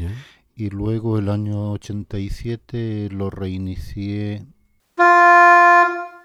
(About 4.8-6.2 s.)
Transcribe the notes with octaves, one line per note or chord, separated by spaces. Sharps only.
F4